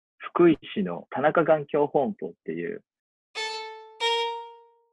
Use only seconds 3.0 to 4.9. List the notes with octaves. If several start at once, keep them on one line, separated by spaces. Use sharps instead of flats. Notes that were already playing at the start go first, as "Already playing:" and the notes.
A4
A#4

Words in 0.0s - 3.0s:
福井市の田中眼鏡本舗っていう